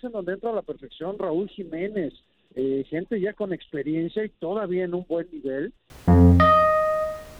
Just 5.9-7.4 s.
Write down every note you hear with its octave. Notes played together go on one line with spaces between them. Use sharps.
F2
D#5